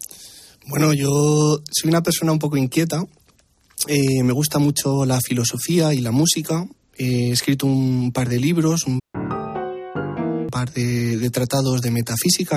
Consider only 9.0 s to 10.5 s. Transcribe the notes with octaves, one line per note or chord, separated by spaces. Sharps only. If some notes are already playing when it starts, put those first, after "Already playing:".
B1 A2 D3
D#1 A3 G4 D#6
F#4 C5 F#5
G1 G2 F4 G#4 B4 F6
E3 A#3 B3 D#4 E4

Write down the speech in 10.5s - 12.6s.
par de, tratados de metafísica.